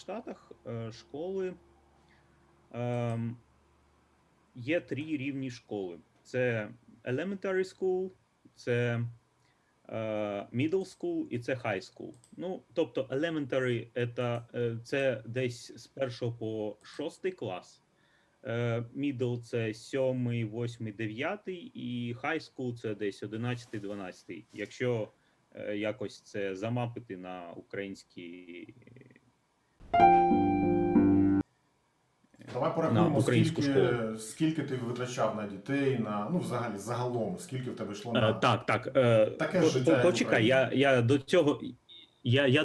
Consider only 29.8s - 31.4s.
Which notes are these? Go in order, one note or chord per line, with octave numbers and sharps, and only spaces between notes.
F5
F3 G5
G2
F3
G2